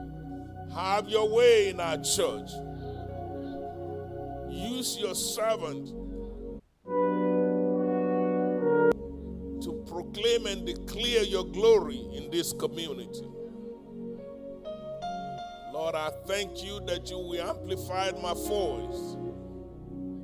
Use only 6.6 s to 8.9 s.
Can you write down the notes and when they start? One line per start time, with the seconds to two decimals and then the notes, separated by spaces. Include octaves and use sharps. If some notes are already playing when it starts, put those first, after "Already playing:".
6.85 G2 F#3 B3 D4 B4
7.72 F#4
8.59 D3 F#3 A#4